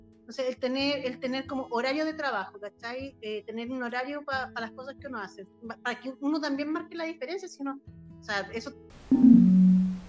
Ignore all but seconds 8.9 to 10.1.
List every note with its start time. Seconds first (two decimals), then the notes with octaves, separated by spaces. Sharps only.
9.12 C4
9.23 A#3
9.33 F#3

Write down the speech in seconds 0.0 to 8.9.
Entonces, el tener, el tener como horario de trabajo, ¿cachai? Eh, tener un horario para las cosas que uno hace, para que uno también marque la diferencia, si uno, o sea, eso